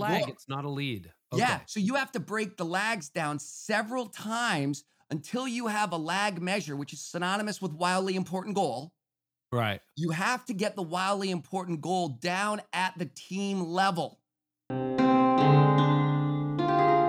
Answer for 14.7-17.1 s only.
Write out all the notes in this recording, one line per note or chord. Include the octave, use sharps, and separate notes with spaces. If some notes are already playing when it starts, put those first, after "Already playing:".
Already playing: C3 D4
C4
D3 G#3
D4
F4
G4
G#4
A#4